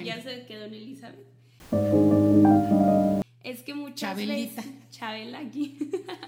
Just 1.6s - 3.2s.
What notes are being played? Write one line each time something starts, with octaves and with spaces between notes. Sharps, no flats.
G#2 D5
D#3 G#3 D4 C5
G#2 D5
D#3 G#3 D4
G5
D3 F5
G3 D4 D#5
F5
D3 D#5